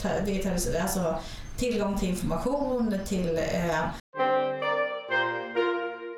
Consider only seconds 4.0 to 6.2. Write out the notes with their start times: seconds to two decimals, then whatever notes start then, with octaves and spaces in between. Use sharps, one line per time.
4.15 D3 G3 C4 G4 C5
4.62 A#4 D5
5.08 A#2 A#3 G4 C5
5.55 F4 A#4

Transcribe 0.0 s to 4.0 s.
digitalisering, alltså tillgång till information, till eh,